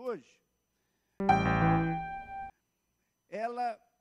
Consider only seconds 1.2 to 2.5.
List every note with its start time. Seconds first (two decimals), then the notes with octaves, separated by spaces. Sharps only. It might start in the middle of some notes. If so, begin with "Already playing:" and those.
Already playing: G3
1.29 A1 G5
1.45 A1
1.62 E3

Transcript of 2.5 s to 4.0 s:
ela